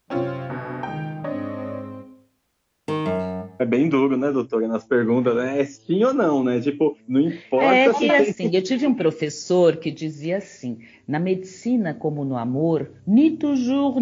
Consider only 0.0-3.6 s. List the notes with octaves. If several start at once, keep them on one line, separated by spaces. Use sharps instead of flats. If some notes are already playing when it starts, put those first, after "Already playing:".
F#2 C3 C4 C#4 F4
D2 B2
C#2 D#3 G5
G#2 C4 D4 C#5 D#5
D#3
F#2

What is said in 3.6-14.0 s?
é bem duro, né, doutora, nas perguntas, né? É sim ou não, né? Tipo, não importa. É que assim, eu tive um professor que dizia assim: na medicina, como no amor, ni toujours